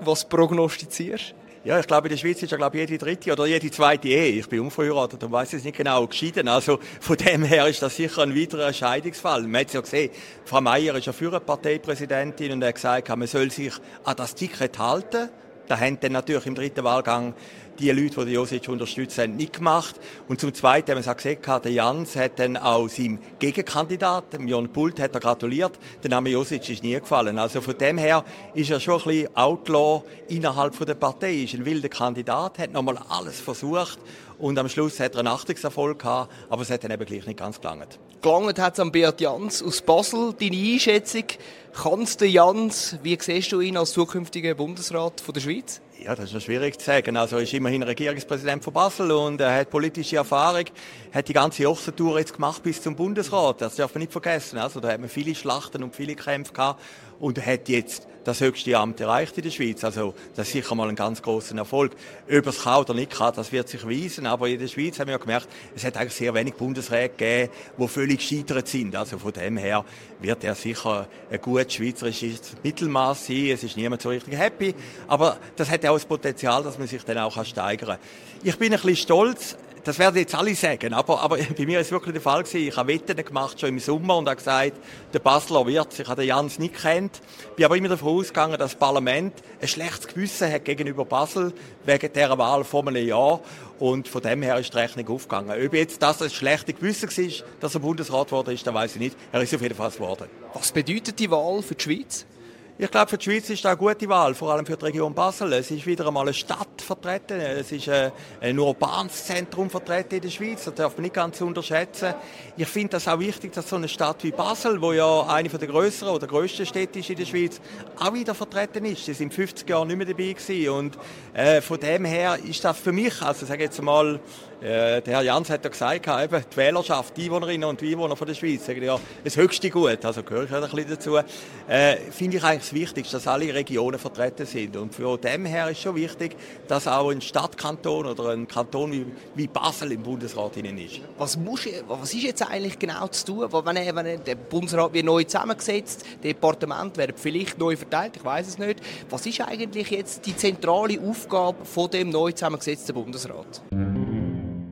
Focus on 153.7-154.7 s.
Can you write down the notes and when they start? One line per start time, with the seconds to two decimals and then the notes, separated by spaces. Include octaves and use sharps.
153.72 G2
153.84 G#2
153.95 C3
154.07 A2
154.19 F2